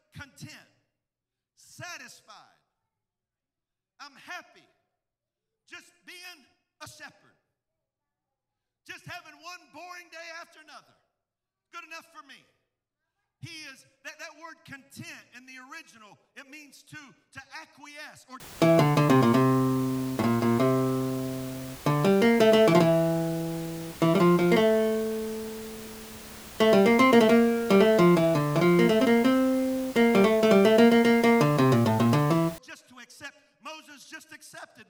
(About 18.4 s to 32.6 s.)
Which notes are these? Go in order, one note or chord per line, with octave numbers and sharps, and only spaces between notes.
E3
D3
D3
C3
A#2
C3
A2
A#2
A#2
C3
D3
G3
A#3
A3
A3
E3
F3
E3
E3
G3
F3
F3
A#3
A3
A3
G3
A#3
C4
A#3
A3
A#3
G3
A3
F3
E3
D3
E3
F3
A#3
A3
C4
A#3
C4
A#3
G3
A3
A3
G3
A3
A#3
A#3
A#3
A#3
D3
C3
A#2
A2
A#2
D3
E3